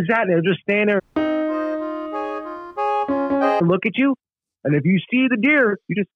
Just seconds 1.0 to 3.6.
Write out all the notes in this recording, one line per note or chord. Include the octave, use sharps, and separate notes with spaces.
C4 D#4
F4 C5 D#5
F4
G#4 C#5 G#5
F4
G#4 C#5 G#5
C#4 F4
C#4
G#4 C5 D#5 G5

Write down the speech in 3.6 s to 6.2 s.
and look at you. And if you see the deer, you just